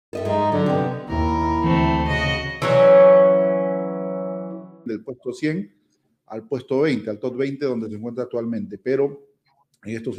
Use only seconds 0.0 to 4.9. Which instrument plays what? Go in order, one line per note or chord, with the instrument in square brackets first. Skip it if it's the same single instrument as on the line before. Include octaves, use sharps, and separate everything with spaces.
[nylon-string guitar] A4 D#5 E5
[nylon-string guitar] G#2 G#3 [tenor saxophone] D#4
[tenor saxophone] D3 [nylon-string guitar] F#3
[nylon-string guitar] C3 B3
[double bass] D#2 [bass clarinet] E4 [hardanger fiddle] A#4
[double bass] D2 [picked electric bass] E3 [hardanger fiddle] A3 C4
[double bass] C#3 [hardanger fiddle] F#4 D#5
[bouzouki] E3 F#3 C#4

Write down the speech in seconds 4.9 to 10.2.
del puesto 100 al puesto 20, al top 20 donde se encuentra actualmente. Pero en estos